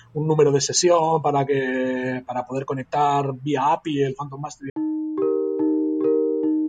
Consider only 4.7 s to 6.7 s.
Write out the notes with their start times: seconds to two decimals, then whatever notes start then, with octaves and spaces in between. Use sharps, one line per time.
4.76 D#4
5.18 G4 A#4
5.59 D#4
6.01 G4 A#4
6.43 D#4